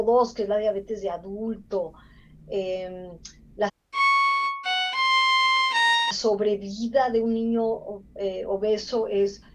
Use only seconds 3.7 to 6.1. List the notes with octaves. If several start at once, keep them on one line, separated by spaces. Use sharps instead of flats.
C#6
F#5
C6
A#5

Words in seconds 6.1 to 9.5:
sobrevida de un niño obeso es,